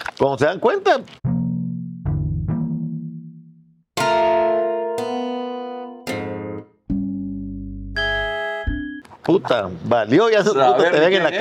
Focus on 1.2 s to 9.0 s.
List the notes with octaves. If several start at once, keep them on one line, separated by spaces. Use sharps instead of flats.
C3 F3 A#3
G#1 E2 D3 E3
D#3 E3 G3 A#3
A3 F4 A#4
B3
F2 G#2
G1 G3 C#4
G#4 E5 G#6 G7
C4 D4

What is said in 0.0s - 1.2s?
cuando se dan cuenta,